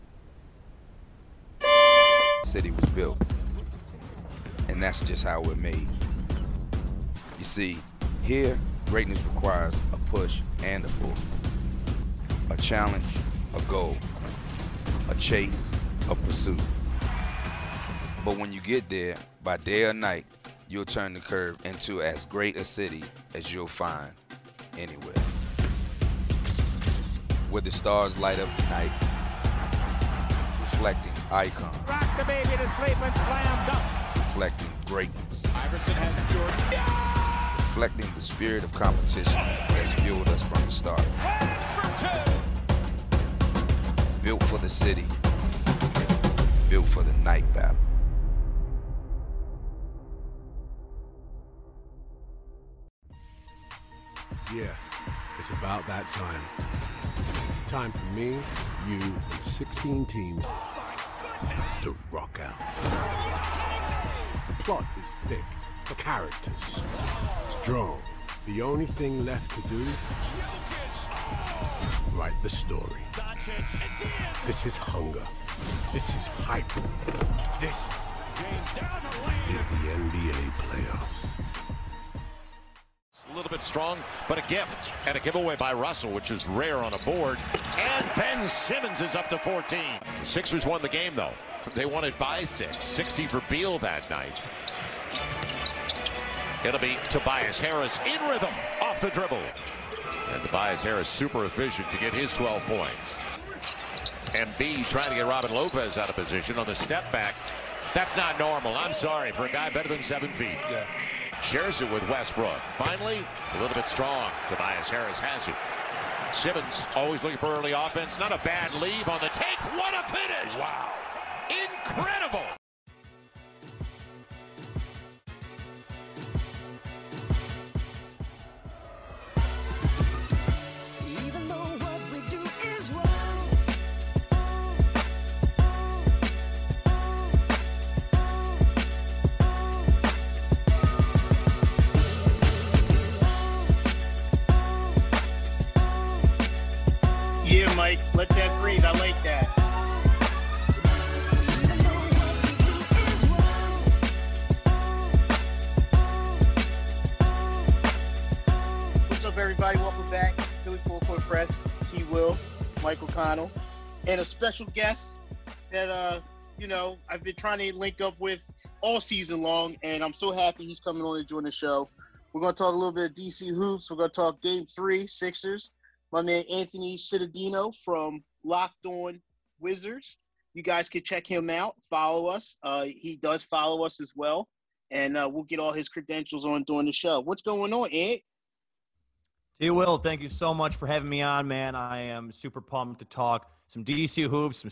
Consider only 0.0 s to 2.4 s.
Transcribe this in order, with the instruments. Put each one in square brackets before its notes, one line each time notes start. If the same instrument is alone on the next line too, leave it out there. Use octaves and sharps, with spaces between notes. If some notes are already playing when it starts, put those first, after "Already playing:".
[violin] D5 C6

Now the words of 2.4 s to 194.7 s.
city was built. And that's just how we're made. You see, here, greatness requires a push and a pull. A challenge, a goal, a chase, a pursuit. But when you get there, by day or night, you'll turn the curve into as great a city as you'll find anywhere. Where the stars light up the night, reflecting icon. Rock the baby to sleep and slam dunk. Reflecting greatness. Iverson has Jordan. Yeah! Reflecting the spirit of competition that's fueled us from the start. Built for the city. Built for the night battle. Yeah, it's about that time. Time for me, you, and 16 teams to rock out. The plot is thick, the characters strong. The only thing left to do, write the story. This is hunger. This is hype. This is the NBA playoffs. Bit strong, but a gift and a giveaway by Russell, which is rare on a board. And Ben Simmons is up to 14. The Sixers won the game, though. They won it by six. 60 for Beal that night. It'll be Tobias Harris in rhythm off the dribble. And Tobias Harris super efficient to get his 12 points. And B trying to get Robin Lopez out of position on the step back. That's not normal. I'm sorry for a guy better than seven feet. Yeah. Shares it with Westbrook. Finally, a little bit strong. Tobias Harris has it. Simmons always looking for early offense. Not a bad leave on the take. What a finish! Wow. Incredible. Mike O'Connell, and a special guest that uh, you know, I've been trying to link up with all season long, and I'm so happy he's coming on to join the show. We're to talk a little bit of DC hoops. We're to talk Game Three, Sixers. My man Anthony Cittadino from Locked On Wizards. You guys can check him out. Follow us. Uh, he does follow us as well, and uh, we'll get all his credentials on during the show. What's going on, Ant? T. Will, thank you so much for having me on, man. I am super pumped to talk some DC hoops, some